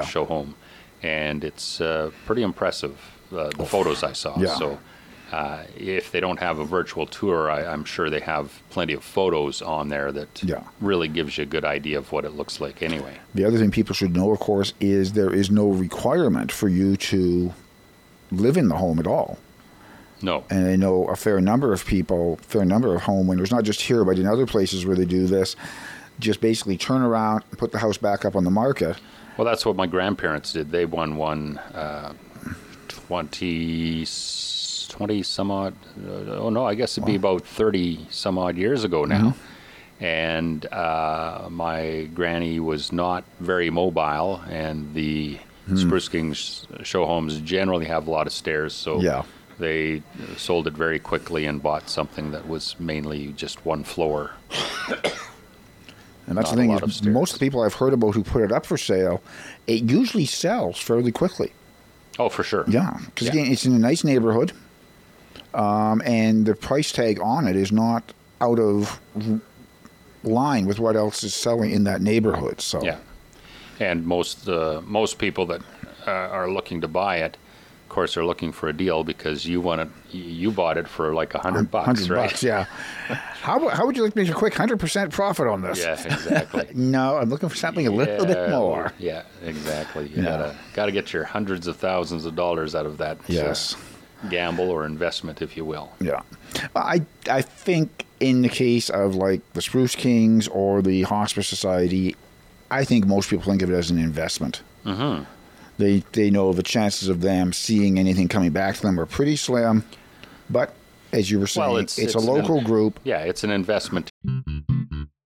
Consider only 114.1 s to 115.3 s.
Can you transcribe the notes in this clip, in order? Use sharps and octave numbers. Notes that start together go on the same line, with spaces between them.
C3 G3
D2
C3 E3 A3
D2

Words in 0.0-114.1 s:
show home, and it's uh, pretty impressive. Uh, the photos I saw. Yeah. So, uh, if they don't have a virtual tour, I, I'm sure they have plenty of photos on there that Yeah. really gives you a good idea of what it looks like. Anyway. The other thing people should know, of course, is there is no requirement for you to live in the home at all. No. And I know a fair number of people, fair number of homeowners, not just here, but in other places where they do this, just basically turn around and put the house back up on the market. Well, that's what my grandparents did. They won one uh, 20, 20 some odd, uh, oh no, I guess it'd be about 30 some odd years ago now. Mm-hmm. And uh, my granny was not very mobile, and the Hmm. Spruce Kings show homes generally have a lot of stairs, so Yeah. they sold it very quickly and bought something that was mainly just one floor. And that's Not the thing is, most of the people I've heard about who put it up for sale, it usually sells fairly quickly. Oh, for sure. Yeah, because Yeah. again, it's in a nice neighborhood, um, and the price tag on it is not out of line with what else is selling in that neighborhood. So Yeah, and most uh, most people that uh, are looking to buy it course, they're looking for a deal because you want it. You bought it for like a hundred bucks, right? bucks, yeah. How, how would you like to make a quick hundred percent profit on this? Yeah, exactly. no, I'm looking for something a little bit more. Yeah, exactly. You Yeah. gotta gotta get your hundreds of thousands of dollars out of that. Yes. gamble or investment, if you will. Yeah, I I think in the case of like the Spruce Kings or the Hospice Society, I think most people think of it as an investment. Mm-hmm. They they know the chances of them seeing anything coming back to them are pretty slim, but as you were saying, Well, it's, it's, a an- local group. Yeah, it's an investment